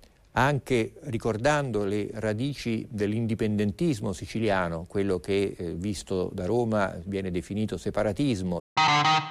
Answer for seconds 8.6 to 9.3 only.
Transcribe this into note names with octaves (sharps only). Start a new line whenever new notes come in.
D#3
D3
D#3